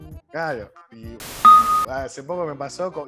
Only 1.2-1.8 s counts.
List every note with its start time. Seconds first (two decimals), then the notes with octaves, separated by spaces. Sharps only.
1.45 D#6